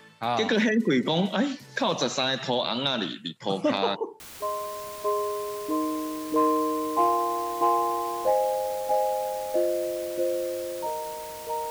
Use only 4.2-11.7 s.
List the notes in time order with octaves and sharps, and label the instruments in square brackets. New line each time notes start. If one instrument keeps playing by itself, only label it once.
[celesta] G#4 D#5 C6
G#4 D#5 C6
D#4 A#4 D#5 C6
D#4 A#4 D#5 C6
F4 A#4 F5 G#5 C6
F4 A#4 F5 G#5 C6
C5 D#5 G#5
C5 D#5 G#5
F4 C5 D#5
F4 C5 D#5
A#4 D#5 A#5
A#4 D#5 A#5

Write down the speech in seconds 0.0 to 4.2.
啊结果显贵讲，哎，靠十三个土红啊，里里涂骹，